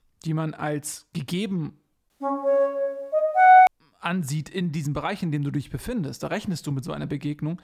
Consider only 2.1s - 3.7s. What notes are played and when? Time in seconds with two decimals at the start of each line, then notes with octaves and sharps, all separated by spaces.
2.21 C#4
2.44 C#5
3.12 D#5
3.35 F#5